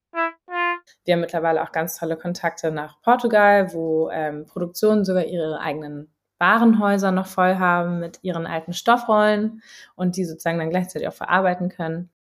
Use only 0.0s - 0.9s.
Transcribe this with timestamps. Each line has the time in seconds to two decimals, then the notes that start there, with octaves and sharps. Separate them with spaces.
0.15 E4
0.51 F4